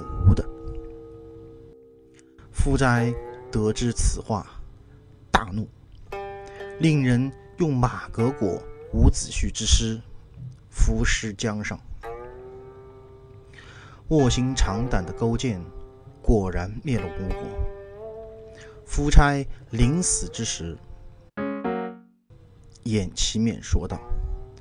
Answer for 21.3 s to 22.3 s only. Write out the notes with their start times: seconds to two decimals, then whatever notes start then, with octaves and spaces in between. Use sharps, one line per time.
21.37 G#3 C#4
21.64 F#3 A#3